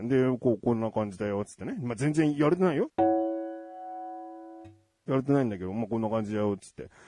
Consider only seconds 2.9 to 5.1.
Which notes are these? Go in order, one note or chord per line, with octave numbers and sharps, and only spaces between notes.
E4 C#5 F#5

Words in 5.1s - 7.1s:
やれてないんだけど、まあ、こんな感じだよ、つって。